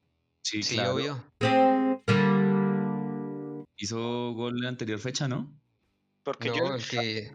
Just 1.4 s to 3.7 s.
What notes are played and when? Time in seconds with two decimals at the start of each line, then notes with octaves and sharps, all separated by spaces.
1.41 G#3 C4 G4
2.08 D3 G3 A#3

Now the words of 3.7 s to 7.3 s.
Hizo gol en la anterior fecha, ¿no? Porque No, yo, que...